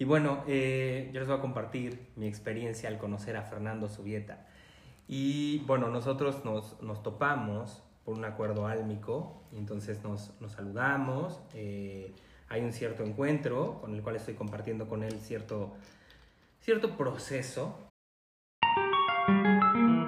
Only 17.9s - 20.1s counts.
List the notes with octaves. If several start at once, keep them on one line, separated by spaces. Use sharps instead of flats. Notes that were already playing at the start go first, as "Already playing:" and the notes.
A#5
G4
C#6
F5
G3
G#4
E6
A#3
E3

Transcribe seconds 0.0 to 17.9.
bueno, eh, yo les voy a compartir mi experiencia al conocer a Fernando Subieta. Y bueno, nosotros nos, nos topamos por un acuerdo álmico, y entonces nos, nos saludamos, eh, hay un cierto encuentro con el cual estoy compartiendo con él cierto, cierto proceso